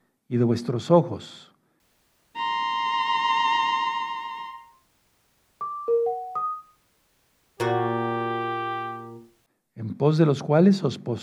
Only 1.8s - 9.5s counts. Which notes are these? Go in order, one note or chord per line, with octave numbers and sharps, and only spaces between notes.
A#5 C6
D6
A#4
F#5
D#6
A#2 F#4 G4